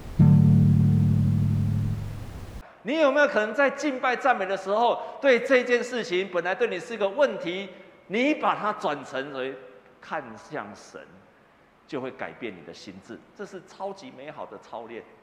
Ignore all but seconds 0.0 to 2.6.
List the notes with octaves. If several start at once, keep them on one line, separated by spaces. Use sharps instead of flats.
G#2 D3 F#3 A3